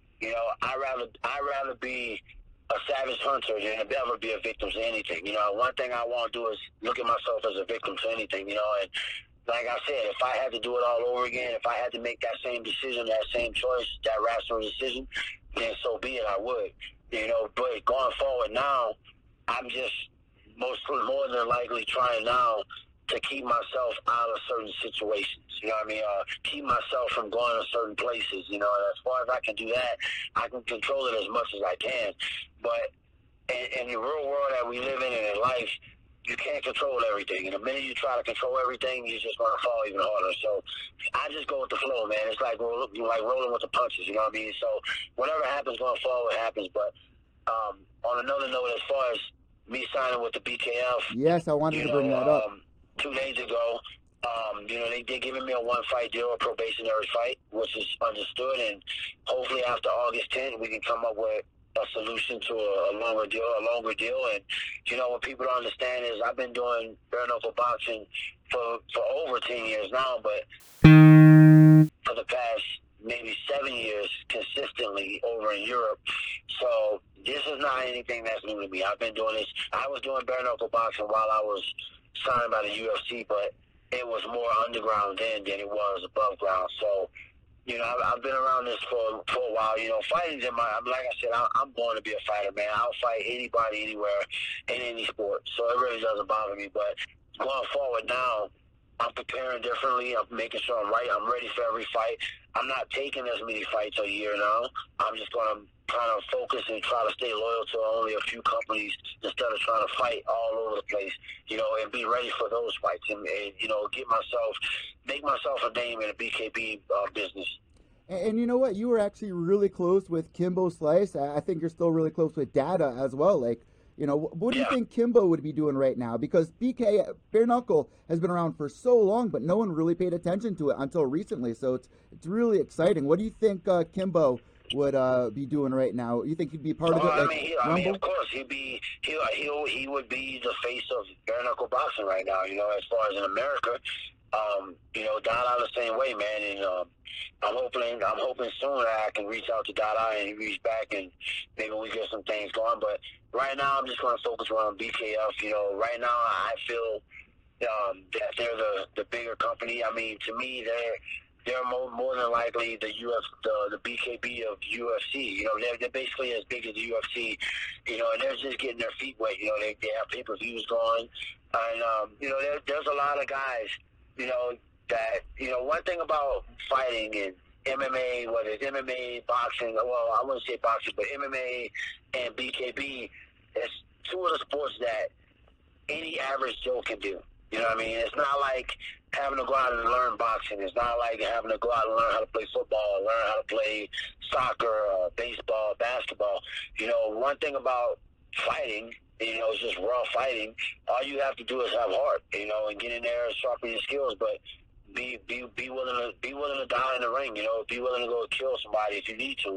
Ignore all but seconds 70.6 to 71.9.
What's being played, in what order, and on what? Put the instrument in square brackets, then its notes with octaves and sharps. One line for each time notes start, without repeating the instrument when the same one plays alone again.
[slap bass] D#3